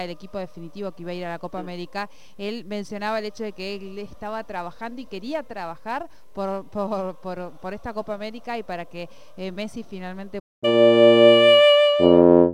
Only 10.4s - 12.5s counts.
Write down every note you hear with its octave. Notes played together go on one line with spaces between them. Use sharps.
A#2 D5
F2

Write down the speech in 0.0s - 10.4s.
el equipo definitivo que iba a ir a la Copa América, él mencionaba el hecho de que él estaba trabajando y quería trabajar por, por, por, por esta Copa América y para que Messi finalmente